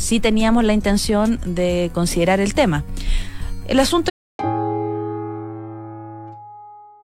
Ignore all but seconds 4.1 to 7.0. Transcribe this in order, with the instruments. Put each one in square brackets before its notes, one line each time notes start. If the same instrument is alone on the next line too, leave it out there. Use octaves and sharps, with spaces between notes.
[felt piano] A2 G5 [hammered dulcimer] G#4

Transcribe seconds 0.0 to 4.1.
sí teníamos la intención de considerar el tema. El asunto